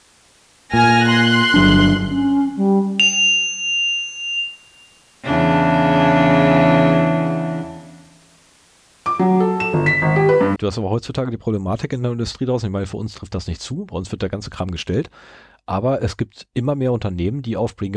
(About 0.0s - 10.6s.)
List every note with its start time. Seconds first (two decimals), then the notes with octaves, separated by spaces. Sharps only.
0.73 A#2 G#5 F6 A#6
1.07 C6 F#6
1.54 G1 F#3 D4
2.09 C#4
2.57 G3
3.00 F7
5.24 E2 C#3 D4
9.06 D6
9.19 F#3
9.40 A4
9.60 E7
9.74 G1
9.86 B6
10.02 G#1
10.16 G4
10.29 B4
10.41 G2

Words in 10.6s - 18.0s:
du hast aber heutzutage die Problematik in der Industrie draußen. Ich meine, für uns trifft das nicht zu, bei uns wird der ganze Kram gestellt. Aber es gibt immer mehr Unternehmen, die auf Bring